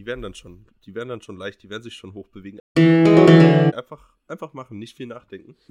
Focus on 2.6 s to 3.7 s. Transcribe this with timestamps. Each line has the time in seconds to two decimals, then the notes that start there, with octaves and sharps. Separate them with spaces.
2.76 E3
3.05 G#3
3.17 F#3
3.27 E3
3.40 D3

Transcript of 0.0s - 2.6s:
Die werden dann schon, die werden dann schon leicht, die werden sich schon hochbewegen.